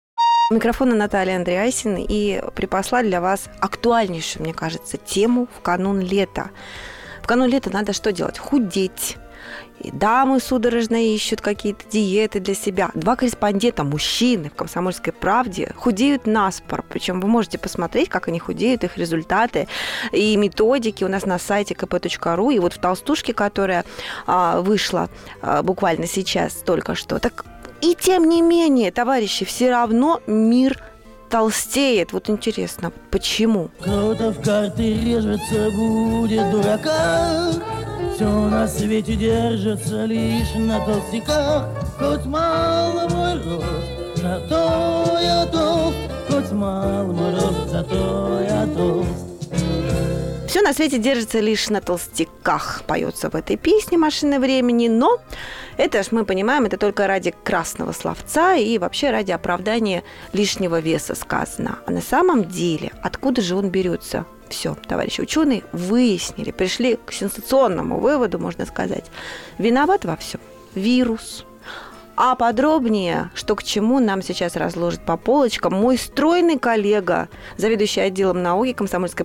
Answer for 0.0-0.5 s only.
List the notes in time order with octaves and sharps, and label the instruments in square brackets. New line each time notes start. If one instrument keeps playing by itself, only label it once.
[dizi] A#5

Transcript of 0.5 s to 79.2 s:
микрофона Наталья Андреасин и припасла для вас актуальнейшую, мне кажется, тему в канун лета. В канун лета надо что делать? Худеть. И дамы судорожно ищут какие-то диеты для себя. Два корреспондента, мужчины в «Комсомольской правде» худеют наспор. Причем вы можете посмотреть, как они худеют, их результаты и методики у нас на сайте kp.ru. И вот в толстушке, которая а, вышла а, буквально сейчас только что, так и тем не менее, товарищи, все равно мир толстеет. Вот интересно, почему? Кто-то в карты режется, будет дурака. Все на свете держится лишь на толстяках. Хоть мало мой рост, зато я толст. Хоть мало мой рост, зато я толст. Все на свете держится лишь на толстяках, поется в этой песне «Машина времени», но это ж мы понимаем, это только ради красного словца и вообще ради оправдания лишнего веса сказано. А на самом деле, откуда же он берется? Все, товарищи ученые выяснили, пришли к сенсационному выводу, можно сказать. Виноват во всем вирус, а подробнее, что к чему, нам сейчас разложит по полочкам мой стройный коллега, заведующий отделом науки комсомольской